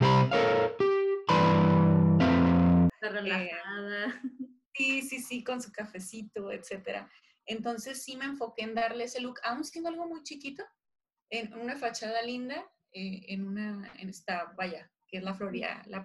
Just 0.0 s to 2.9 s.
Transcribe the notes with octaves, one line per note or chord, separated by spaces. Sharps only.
C3 G3 G4 C5 D5 B5
A4 A#4 C#5 F5
G4
G2 E3 B4 D5 B5 C6
F2 F3 C4 B4 E5 F5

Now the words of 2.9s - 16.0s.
Está relajada. sí, sí, sí, con su cafecito, etcétera. Entonces sí me enfoqué en darle ese look, aún siendo algo muy chiquito, en una fachada linda, eh, en una, en esta, vaya, que es la florería, la